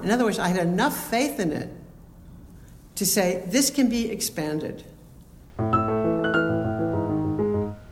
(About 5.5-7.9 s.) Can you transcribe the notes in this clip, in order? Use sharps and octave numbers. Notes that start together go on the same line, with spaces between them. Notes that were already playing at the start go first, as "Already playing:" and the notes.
A2
A2 E6
A3
E3
A3
F#6
E3 F6
A2
A2
E3
G#2
D#3
G#2
G#3
G#2